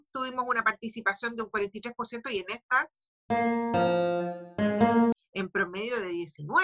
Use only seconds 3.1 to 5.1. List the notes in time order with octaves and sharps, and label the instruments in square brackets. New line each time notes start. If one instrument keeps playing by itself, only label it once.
[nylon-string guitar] A#3
F3
G#3
A#3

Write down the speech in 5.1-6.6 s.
en promedio de 19%.